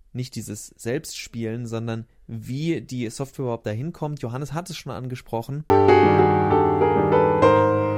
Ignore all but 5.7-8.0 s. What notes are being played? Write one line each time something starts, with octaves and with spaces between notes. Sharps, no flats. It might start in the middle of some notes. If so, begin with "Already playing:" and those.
Already playing: G2 G4 A4
F#4 G#4
D#3 G3
F#4 G#4
G2 G4 A4
G#4 A#4
D#3 G3
A4 B4
G#2 A#4 C5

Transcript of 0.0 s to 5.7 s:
Nicht dieses Selbstspielen, sondern wie die Software überhaupt dahin kommt. Johannes hat es schon angesprochen.